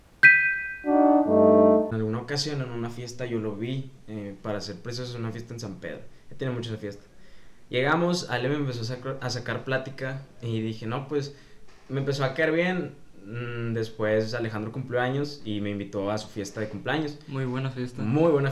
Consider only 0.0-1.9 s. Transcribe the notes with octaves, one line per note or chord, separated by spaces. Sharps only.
G6 B6 D#7
D4 D#4 F#4
G2 A3 D#4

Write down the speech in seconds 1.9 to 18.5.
alguna ocasión en una fiesta yo lo vi, eh, para ser precisos, en una fiesta en San Pedro. He tenido mucho esa fiesta. Llegamos, Ale me empezó a sacar, a sacar plática y dije, no, pues me empezó a caer bien. Mm, Después Alejandro cumplió años y me invitó a su fiesta de cumpleaños. Muy buena fiesta. Muy buena